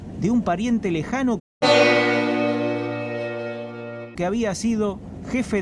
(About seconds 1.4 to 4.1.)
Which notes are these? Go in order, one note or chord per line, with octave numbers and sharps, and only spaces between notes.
A#2 B3 D4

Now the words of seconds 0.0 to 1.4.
de un pariente lejano